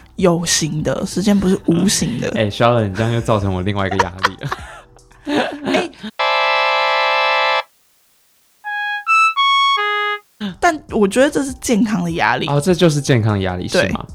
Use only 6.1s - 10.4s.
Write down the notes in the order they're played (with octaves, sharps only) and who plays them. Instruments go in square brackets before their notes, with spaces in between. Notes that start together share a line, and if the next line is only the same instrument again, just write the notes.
[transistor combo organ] C5 D5 E5 G#5 A5 B5
[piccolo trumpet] G#5
E6
C#6
G#4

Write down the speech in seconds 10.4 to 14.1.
但我觉得这是健康的压力哦，这就是健康的压力，对是吗？